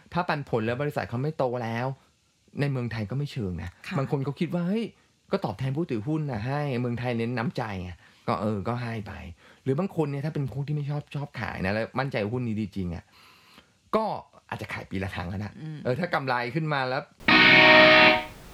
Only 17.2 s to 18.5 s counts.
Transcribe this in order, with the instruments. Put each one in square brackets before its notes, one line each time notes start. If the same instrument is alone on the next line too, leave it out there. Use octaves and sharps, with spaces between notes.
[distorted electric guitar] D#4 F#4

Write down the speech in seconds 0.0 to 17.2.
ถ้าปันผลแล้วบริษัทเขาไม่โตแล้วในเมืองไทยก็ไม่เชิงนะค่ะบางคนเขาคิดว่าเฮ้ยก็ตอบแทนผู้ถือหุ้นนะให้เมืองไทยเน้นน้ำใจไงก็เออก็ให้ไปหรือบางคนเนี่ยถ้าเป็นคนที่ไม่ชอบชอบขายนะแล้วมั่นใจว่าหุ้นนี้ดีจริงอะก็อาจจะขายปีละครั้งก็ได้อืมเออถ้ากำไรขึ้นมาแล้ว